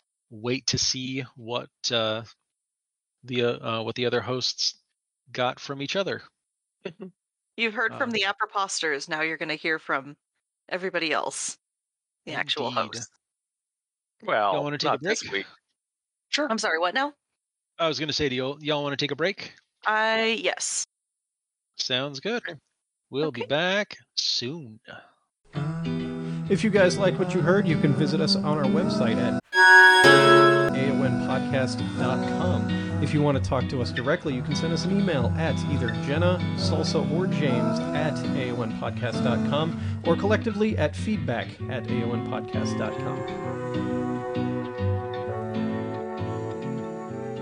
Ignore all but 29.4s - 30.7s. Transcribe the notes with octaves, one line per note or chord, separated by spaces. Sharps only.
F#4 A#5 G#6
C#3 A3 F4 E6